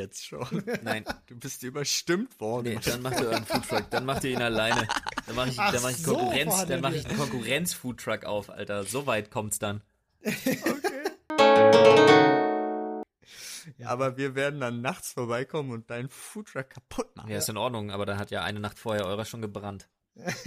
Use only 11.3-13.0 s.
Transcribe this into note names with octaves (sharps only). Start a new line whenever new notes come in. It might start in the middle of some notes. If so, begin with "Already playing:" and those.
Already playing: D#4
A3 C#4
A2
C#3 A#3
A3
C#3
D#4
D#3 F#4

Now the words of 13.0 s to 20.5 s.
Ja. Aber wir werden dann nachts vorbeikommen und deinen Foodtruck kaputt machen. Ja, ist in Ordnung, aber dann hat ja eine Nacht vorher eurer schon gebrannt.